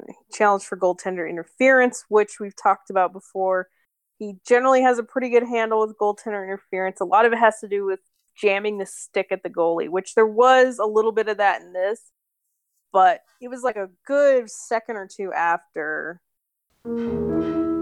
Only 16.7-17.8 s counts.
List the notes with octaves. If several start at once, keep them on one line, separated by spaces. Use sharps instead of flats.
A#3
E2
E4
E4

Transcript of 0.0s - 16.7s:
He challenged for goaltender interference, which we've talked about before. He generally has a pretty good handle with goaltender interference. A lot of it has to do with jamming the stick at the goalie, which there was a little bit of that in this, but it was like a good second or two after.